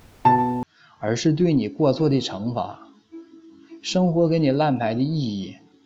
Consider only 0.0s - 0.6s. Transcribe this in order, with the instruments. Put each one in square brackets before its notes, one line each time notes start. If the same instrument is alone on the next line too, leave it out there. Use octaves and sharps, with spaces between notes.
[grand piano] B2 A5